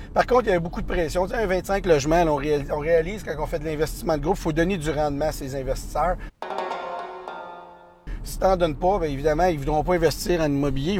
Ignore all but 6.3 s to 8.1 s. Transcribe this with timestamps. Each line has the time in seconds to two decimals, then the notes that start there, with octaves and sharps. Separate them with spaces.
6.42 F#3
6.50 G3
6.58 F#3
6.71 F3
6.99 F#3
7.28 F3